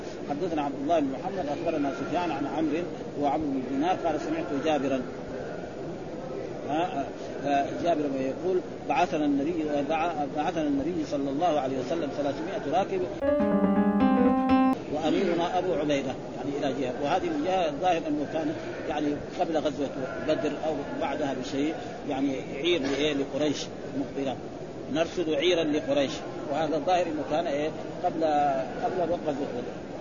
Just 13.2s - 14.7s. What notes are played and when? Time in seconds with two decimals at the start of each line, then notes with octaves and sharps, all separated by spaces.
13.22 C#4
13.27 D4
13.40 G#3
13.51 G3
13.64 G3
13.76 G#3
14.00 C4
14.17 B3
14.25 C4
14.49 C4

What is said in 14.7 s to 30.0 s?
وأميرنا أبو عبيدة يعني إلى جهة. وهذه من جهة الظاهر أنه كان يعني قبل غزوة بدر أو بعدها بشيء يعني عير لقريش مخبرات نرصد عيرا لقريش. وهذا الظاهر أنه كان إيه؟ قبل قبل غزوة بدر.